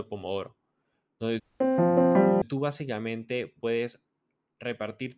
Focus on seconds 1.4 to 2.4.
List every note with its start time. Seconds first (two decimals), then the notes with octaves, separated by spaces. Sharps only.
1.60 C4
1.78 F3
1.97 C4
2.15 G3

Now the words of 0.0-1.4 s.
de Pomodoro, donde